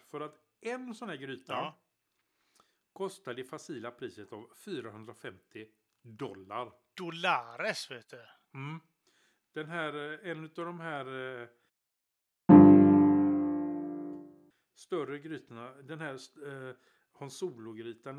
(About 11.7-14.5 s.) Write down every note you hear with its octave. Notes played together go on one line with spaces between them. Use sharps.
G2 D3 F3